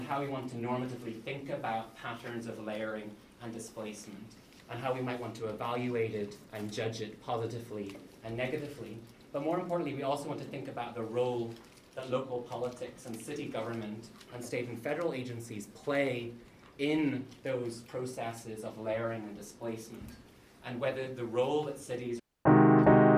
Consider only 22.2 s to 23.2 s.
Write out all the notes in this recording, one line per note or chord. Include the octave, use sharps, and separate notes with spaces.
C3 D#3 G#3 D#4 F#4
C3 D#3 G#3 D#4 F#4